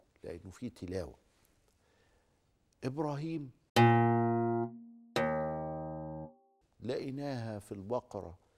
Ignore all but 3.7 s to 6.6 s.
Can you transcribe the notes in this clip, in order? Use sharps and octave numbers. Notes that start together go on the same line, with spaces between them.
A#2
D#2